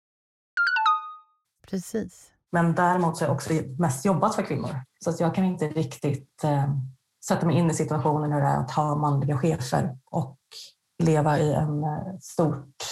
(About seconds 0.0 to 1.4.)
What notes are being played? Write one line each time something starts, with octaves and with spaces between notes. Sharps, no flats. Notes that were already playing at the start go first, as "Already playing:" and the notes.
F6
F#6
A5
D#6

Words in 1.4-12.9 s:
Precis. Men däremot så har jag också mest jobbat för kvinnor. Så att jag kan inte riktigt eh, sätta mig in i situationen hur det är att ha manliga chefer och leva i en, eh, stort,